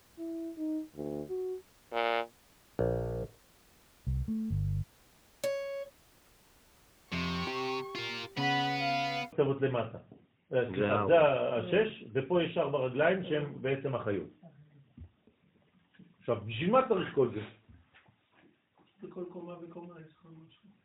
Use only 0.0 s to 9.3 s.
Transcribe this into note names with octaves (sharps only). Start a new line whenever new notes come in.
E4
D#4
D2
F#4
A#2
A#1
C2
A3
G1
C#5
F2 C3 C#6
G4
F4 A#4
C#3 B3 B4 F#5 B5
F5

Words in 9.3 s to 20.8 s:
קצוות למטה. זה השש, ופה יש ארבע רגליים שהן בעצם החיות. עכשיו, בשביל מה צריך כל זה? בכל קומה וקומה יש לך משהו.